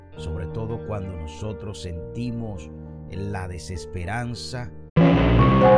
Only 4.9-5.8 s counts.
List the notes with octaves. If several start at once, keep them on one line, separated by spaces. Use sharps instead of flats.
E3 F3 C#4
A#1
C2 C#6
C5 F#5 G#5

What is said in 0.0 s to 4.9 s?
sobre todo cuando nosotros sentimos la desesperanza,